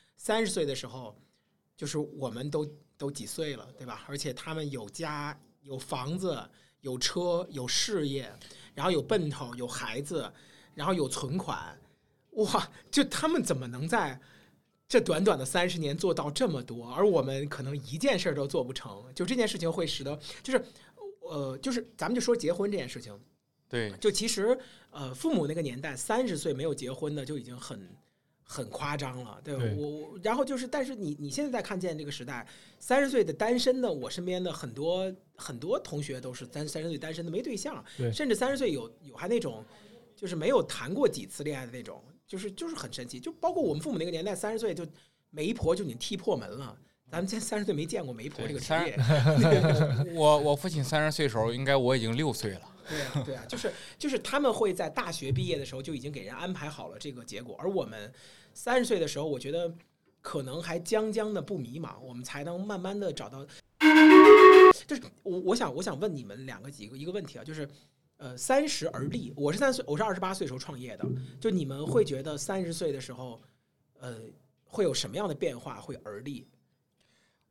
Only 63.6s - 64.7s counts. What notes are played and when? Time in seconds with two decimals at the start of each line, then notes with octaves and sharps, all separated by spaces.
63.81 D#4
63.95 D#4
64.09 F#4
64.24 G#4
64.37 F#4
64.52 F#4